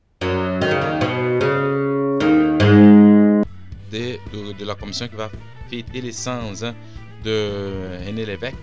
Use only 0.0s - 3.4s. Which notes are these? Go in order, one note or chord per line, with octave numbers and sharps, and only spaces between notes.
F#2 F#3
D#3
C#3
D#2 D#3
B2
C#3
D#2 D#3
G#2 G#3